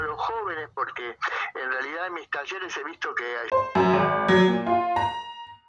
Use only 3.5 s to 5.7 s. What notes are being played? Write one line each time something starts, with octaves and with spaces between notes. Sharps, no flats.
C5
F#2
G#1
F#3
A#2
F4
A#5